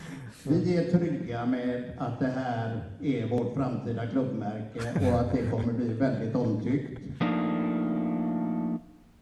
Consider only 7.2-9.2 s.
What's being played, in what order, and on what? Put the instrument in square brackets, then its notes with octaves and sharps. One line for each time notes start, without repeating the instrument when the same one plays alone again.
[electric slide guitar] F3 A3 A#3 D4 D#4